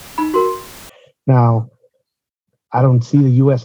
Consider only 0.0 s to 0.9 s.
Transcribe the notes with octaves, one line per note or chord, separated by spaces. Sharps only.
D#4 B5
F#4 A#4 C6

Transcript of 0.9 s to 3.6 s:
Now, I don't see the U.S.